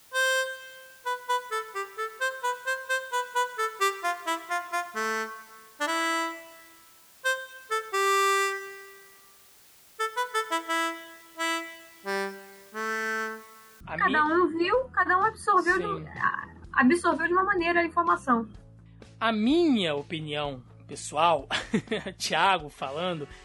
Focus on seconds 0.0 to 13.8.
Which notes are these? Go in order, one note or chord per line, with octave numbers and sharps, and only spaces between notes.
C5
B4
B4
A4
G4
A4
C5
B4
C5
C5
B4
B4
A4
G4
F4
E4
F4
F4
A3
D4
E4
C5
A4
G4
A4
B4
A4
E4
E4
E4
G3
A3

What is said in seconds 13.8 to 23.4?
Cada minha... um viu, cada um absorveu de, absorveu de uma maneira a informação. A minha opinião pessoal, Thiago falando,